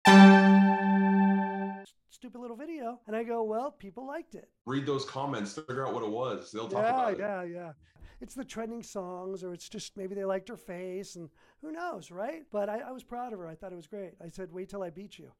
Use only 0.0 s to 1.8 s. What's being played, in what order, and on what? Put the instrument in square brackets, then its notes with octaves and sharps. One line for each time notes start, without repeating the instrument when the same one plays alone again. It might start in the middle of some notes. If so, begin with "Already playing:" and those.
[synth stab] G3 G5 A5